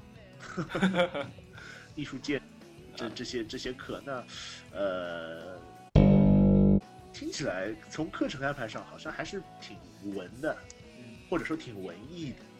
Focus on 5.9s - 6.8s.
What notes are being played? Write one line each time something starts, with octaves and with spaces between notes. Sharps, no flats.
G1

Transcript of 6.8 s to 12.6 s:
听起来从课程安排上好像还是挺文的，或者说挺文艺的。